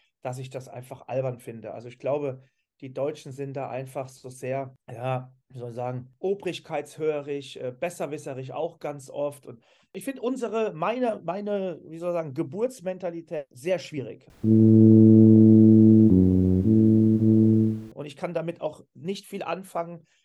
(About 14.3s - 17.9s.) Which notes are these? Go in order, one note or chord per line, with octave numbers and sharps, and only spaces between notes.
A2
F#2
A2
A2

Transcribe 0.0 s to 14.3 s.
dass ich das einfach albern finde. Also ich glaube, die Deutschen sind da einfach so sehr, ja, wie soll ich sagen, obrigkeitshörig, äh, besserwisserig auch ganz oft. Und ich finde unsere, meine, meine, wie soll ich sagen, Geburtsmentalität sehr schwierig.